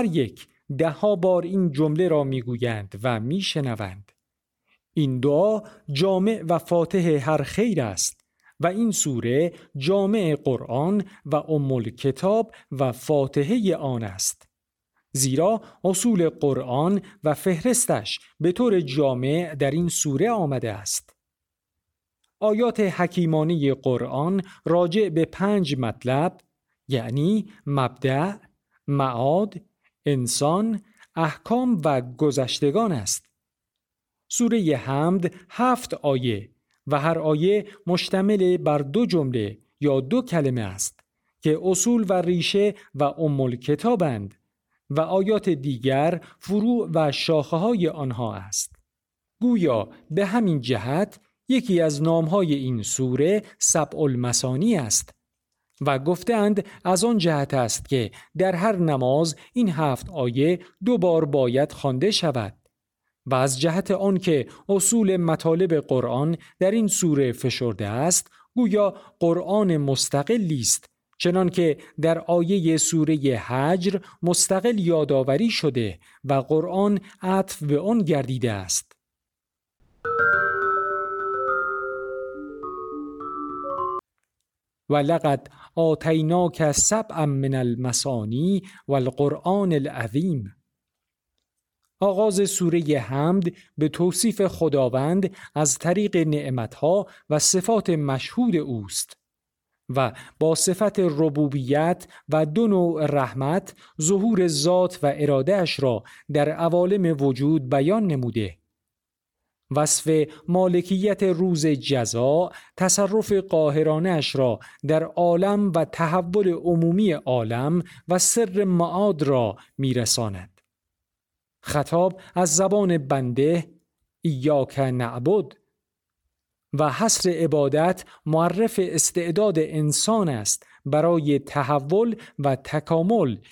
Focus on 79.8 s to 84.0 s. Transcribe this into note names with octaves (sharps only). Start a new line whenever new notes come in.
A#4 E6 F#6
D5 F6 G6
G4 E6 F#6
G4
G4 E6 F#6
D5
G4
G4
G4 E6 F#6
C5 E6 F#6
G4 D#6 F6
G4
C5
G4
C5
G4
D4
A4
F#4 C#6 D#6
A4
D4
A4
F#4 D6 E6
D4
F#4 D6 E6
C#5
C#6
F#4 C6 D6